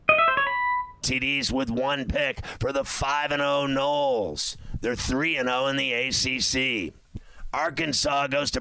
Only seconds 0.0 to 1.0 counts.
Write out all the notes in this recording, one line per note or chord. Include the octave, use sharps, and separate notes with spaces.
D#5
E5
C5
C#5
B5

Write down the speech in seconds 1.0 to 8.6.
TDs with one pick for the 5 and 0 Noles. They're 3 and 0 in the ACC. Arkansas goes to